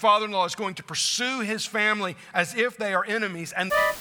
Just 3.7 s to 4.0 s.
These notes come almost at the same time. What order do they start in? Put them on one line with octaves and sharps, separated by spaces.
D5 D#5 B5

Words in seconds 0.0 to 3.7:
father in law is going to pursue his family as if they are enemies, and